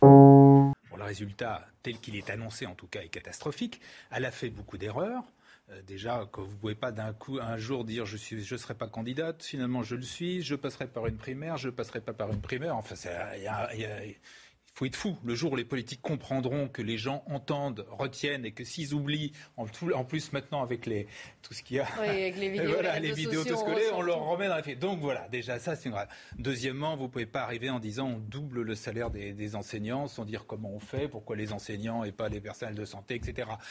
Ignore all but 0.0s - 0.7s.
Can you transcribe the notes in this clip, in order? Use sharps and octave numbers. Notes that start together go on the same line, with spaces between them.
C#3